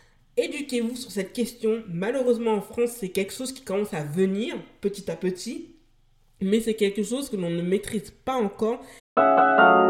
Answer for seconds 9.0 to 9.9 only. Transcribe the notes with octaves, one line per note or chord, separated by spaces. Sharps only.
C#3 E5 F#5
E5 F#5
F#3 A3 D#5 F5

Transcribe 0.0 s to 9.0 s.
Éduquez-vous sur cette question. Malheureusement, en France, c'est quelque chose qui commence à venir petit à petit. Mais c'est quelque chose que l'on ne maîtrise pas encore